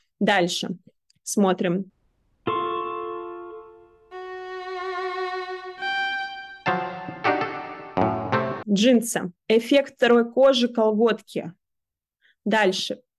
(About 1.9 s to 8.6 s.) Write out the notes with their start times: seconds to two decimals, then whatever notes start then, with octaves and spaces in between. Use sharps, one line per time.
2.47 F4 A4 C6 C#6
4.12 F#4
5.80 G5
6.66 F3 F#3 F5 A5
7.24 D4 D#4 F#4 G4 A4
7.41 A4
7.97 F#2 A2
8.32 C3 A3 C4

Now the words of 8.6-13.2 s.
Джинсы. Эффект второй кожи, колготки. Дальше